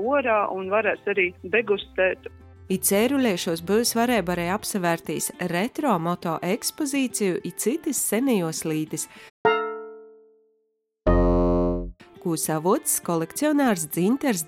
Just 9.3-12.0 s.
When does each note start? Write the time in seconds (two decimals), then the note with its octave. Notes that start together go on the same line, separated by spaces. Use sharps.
9.45 A4 F5 A#5
11.07 F#1 F2 D#5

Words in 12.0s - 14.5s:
ko savots kolekcionārs Dzinters